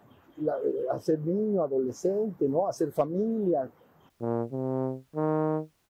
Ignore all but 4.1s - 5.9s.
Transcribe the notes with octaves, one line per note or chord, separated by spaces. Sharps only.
A#2
C3
D#3